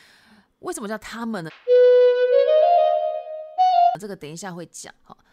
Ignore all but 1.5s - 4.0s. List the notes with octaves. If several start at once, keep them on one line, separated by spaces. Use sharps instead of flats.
B4
C#5
D#5
F5
D#5
F#5
F5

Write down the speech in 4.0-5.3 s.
这个等一下会讲哈。